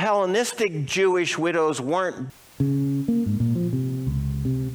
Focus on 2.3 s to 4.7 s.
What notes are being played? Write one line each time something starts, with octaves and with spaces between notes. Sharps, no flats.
C#3
A#3
G#2
A#2
F3
C3
C#2
C3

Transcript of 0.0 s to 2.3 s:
Hellenistic Jewish widows weren't